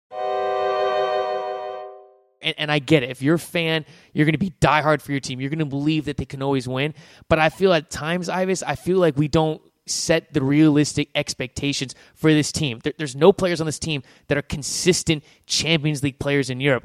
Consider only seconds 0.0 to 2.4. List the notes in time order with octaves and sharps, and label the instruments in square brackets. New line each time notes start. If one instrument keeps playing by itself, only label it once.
[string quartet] G4 B4 C5 D#5 F#5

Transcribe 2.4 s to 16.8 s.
And, and I get it. If you're a fan, you're going to be diehard for your team. You're going to believe that they can always win. But I feel at times, Ives, I feel like we don't set the realistic expectations for this team. There, there's no players on this team that are consistent Champions League players in Europe.